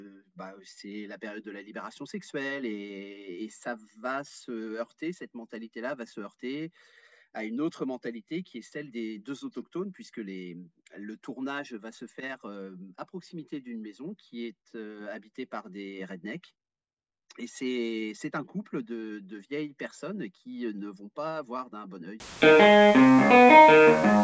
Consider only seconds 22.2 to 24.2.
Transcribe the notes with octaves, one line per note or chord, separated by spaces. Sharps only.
D#3
G#3
C3
C#2
B3
D#4
D#3
D#2
G#2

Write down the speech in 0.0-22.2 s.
bah, c'est la période de la libération sexuelle et, et ça va se heurter, cette mentalité-là va se heurter à une autre mentalité qui est celle des deux autochtones, puisque le tournage va se faire euh, à proximité d'une maison qui est euh, habitée par des rednecks. Et c'est un couple de, vieilles personnes qui ne vont pas voir d'un bon oeil